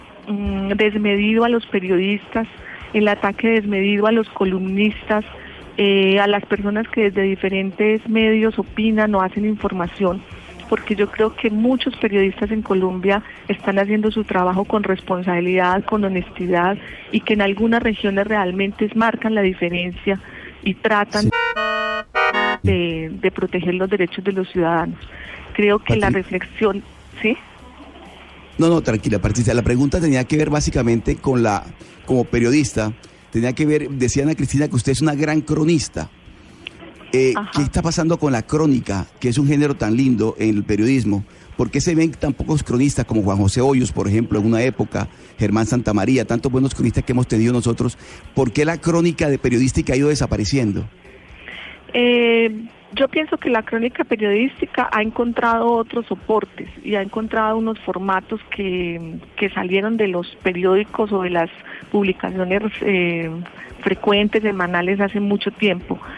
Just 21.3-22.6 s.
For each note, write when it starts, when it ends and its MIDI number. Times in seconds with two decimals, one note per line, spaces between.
21.32 21.51 70
21.32 21.51 71
21.32 21.51 82
21.56 22.00 57
21.56 22.00 75
21.56 22.00 90
22.15 22.30 67
22.15 22.30 70
22.15 22.30 71
22.15 22.30 75
22.15 22.30 78
22.15 22.30 89
22.33 22.54 56
22.33 22.54 59
22.33 22.54 66
22.33 22.54 82
22.33 22.54 85